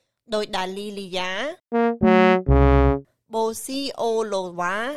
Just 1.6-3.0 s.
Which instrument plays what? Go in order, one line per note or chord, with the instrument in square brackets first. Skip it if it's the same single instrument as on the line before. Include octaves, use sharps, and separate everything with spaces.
[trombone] A#3
[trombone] F#3 [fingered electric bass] A3
[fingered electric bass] C2 [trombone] C#3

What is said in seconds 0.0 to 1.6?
ដោយដែលលីលីយ៉ា